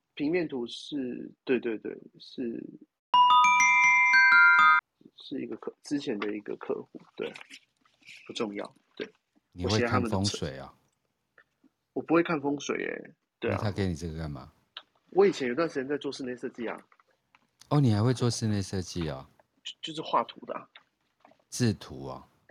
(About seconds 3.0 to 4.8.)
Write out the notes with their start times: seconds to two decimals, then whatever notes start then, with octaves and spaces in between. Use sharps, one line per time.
3.14 B5
3.30 D#6
3.44 D7
3.60 C7
3.84 C7
4.13 G6
4.32 F6
4.59 D#6